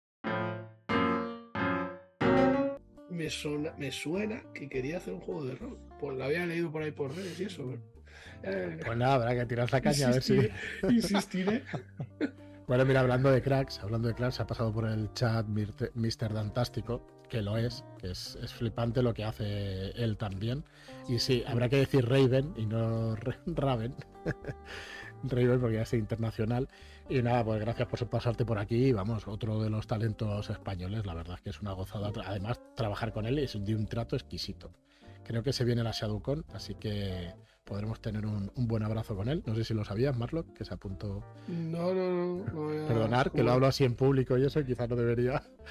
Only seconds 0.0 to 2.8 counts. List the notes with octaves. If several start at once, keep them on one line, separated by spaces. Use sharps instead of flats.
A2 F3
F#2 F3 A#3
F#2 F3
C2 C3 D#3 F#3 A#3
C4
C#4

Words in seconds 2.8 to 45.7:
me, sona- me suena que quería hacer un juego de rol. Pues lo había leído por ahí por redes y eso. Eh, Pues nada, habrá que tirar la caña a ver si. insistiré, insistiré. Bueno, mira, hablando de cracks, hablando de cracks, ha pasado por el chat Mr. Dantástico, que lo es, que es, es flipante lo que hace él también. Y sí, habrá que decir Raven y no Ra- Raven. Raven porque ya es internacional. Y nada, pues gracias por pasarte por aquí. Vamos, otro de los talentos españoles, la verdad es que es una gozada. Además, trabajar con él es de un trato exquisito. Creo que se viene la ShadowCon, así que podremos tener un, un buen abrazo con él. No sé si lo sabías, Marlock, que se apuntó No, no, no. no Perdonar, que lo hablo así en público y eso, quizás no debería.